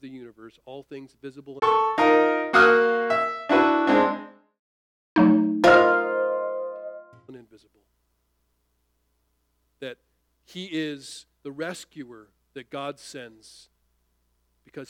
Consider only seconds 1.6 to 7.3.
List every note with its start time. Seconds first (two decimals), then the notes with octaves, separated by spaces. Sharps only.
1.62 A4 C#6
1.98 D#4 F4 A#4
2.53 A#3 F#4 F5 D#6 F6 F#6
3.10 E5
3.49 D4 E4 F#4 B4
3.87 G#3 C4 D4
5.16 F#3 A3 D#4
5.64 F4 A#4 C5 D#5 F5 F6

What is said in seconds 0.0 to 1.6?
the universe, all things visible